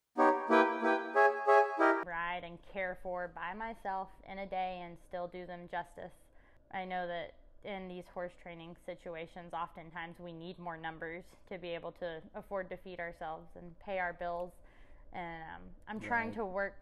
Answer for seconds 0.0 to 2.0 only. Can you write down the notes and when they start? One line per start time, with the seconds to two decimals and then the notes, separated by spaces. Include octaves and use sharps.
0.18 B3 D#4 G4 C#5
0.49 A#3 E4 G4 B4 G5
0.82 A#3 E4 G4 B4 G5
1.15 G#4 C#5 E5 G#5
1.47 G#4 C#5 E5 G#5
1.79 E4 G4 A#4 D#5